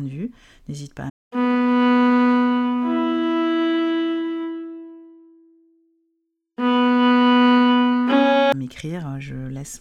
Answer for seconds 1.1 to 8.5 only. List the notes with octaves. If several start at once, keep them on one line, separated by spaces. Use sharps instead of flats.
B3
E4
B3
C#4